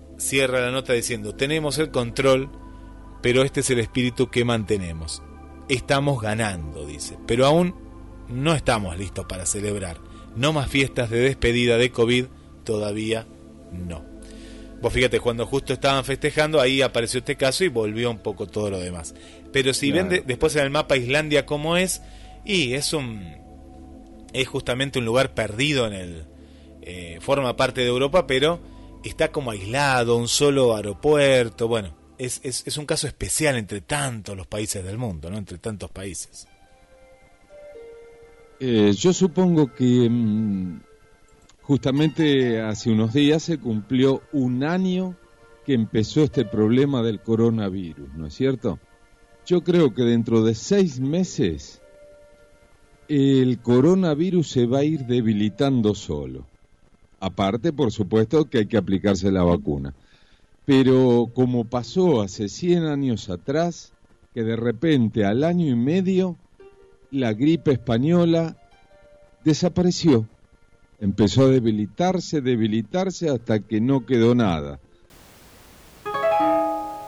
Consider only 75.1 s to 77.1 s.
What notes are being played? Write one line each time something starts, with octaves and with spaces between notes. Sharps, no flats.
G#4
C#5
E5
G#5
D#4